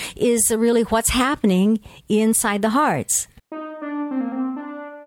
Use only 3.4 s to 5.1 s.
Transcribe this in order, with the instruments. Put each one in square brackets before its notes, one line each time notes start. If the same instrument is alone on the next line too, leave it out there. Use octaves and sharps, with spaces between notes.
[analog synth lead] D#4
D4
C4
A#3
C4
D4